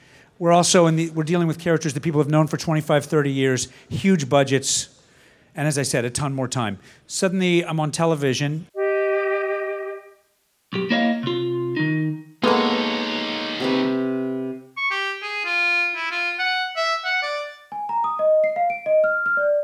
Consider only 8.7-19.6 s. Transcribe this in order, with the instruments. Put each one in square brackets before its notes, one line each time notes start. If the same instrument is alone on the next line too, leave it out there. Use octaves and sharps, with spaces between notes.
[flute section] G4 D#5
[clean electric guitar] B1 G2 G4
A#3 E4 C#5 D#5 F5
C3 F4
D#3 D#4
[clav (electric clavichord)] G#3 A#3 [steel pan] B3 [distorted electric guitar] D#4 C#5 [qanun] A4 D#5
[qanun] C3 C4 B4
[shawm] C#6
G4
G#4
F4
E4
F4
F#5
E5
F#5
D5
[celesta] G#5
A#5
D#6
D#5
C7
F5
D7
D#5
F6
F6
D5